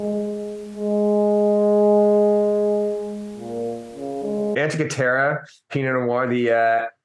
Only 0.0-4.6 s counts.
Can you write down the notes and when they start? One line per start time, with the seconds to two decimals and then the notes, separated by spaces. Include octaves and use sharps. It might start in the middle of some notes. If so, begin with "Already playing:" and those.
Already playing: G#3
0.77 G#3
3.37 A#2
3.94 C#3
4.23 G#3